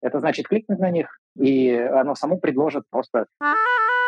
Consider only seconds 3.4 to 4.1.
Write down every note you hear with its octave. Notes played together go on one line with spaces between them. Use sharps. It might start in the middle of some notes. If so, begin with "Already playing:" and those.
D4
A4
B4
A4
B4